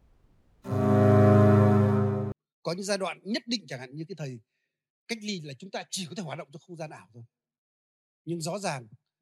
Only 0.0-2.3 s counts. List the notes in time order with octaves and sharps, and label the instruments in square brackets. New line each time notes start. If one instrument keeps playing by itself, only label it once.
[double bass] G#2 C3